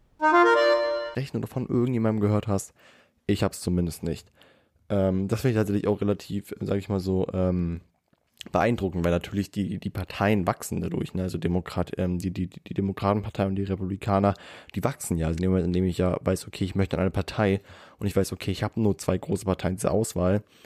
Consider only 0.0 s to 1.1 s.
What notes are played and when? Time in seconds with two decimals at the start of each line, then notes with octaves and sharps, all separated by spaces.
0.22 D#4
0.33 F4
0.44 A#4
0.56 D5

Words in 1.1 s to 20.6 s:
Rechten oder von irgendjemandem gehört hast. Ich habe es zumindest nicht. Ähm, das finde ich tatsächlich auch relativ, sage ich mal so, ähm, beeindruckend, weil natürlich die die Parteien wachsen dadurch, ne? also Demokrat, ähm, die die die Demokratenpartei und die Republikaner, die wachsen ja, also in dem Moment, in dem ich ja weiß, okay, ich möchte eine Partei und ich weiß, okay, ich habe nur zwei große Parteien zur Auswahl